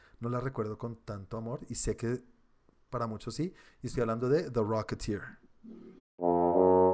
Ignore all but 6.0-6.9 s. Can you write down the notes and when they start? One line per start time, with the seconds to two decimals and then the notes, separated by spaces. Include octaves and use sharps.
6.21 F2
6.54 F#2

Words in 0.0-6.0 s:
no la recuerdo con tanto amor y sé que para muchos sí. Y estoy hablando de The Rocketeer.